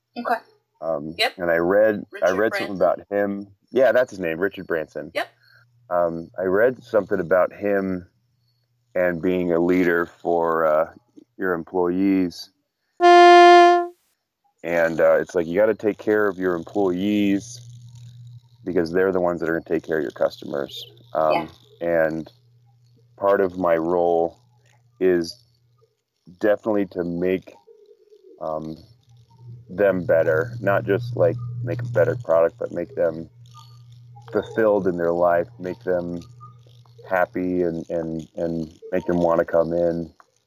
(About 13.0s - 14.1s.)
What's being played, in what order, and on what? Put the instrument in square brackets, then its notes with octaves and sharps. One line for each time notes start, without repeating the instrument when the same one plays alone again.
[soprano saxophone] F4